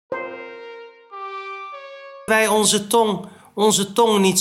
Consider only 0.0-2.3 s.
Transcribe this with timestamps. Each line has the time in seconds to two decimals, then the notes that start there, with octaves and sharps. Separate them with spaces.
0.12 A#4 C5
1.13 G4 D6
1.73 C#5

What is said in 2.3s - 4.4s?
wij onze tong, onze tong niet